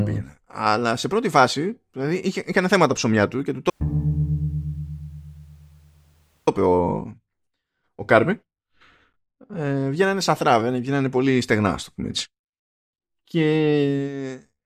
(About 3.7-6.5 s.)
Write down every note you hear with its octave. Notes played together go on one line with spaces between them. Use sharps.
D#2 D3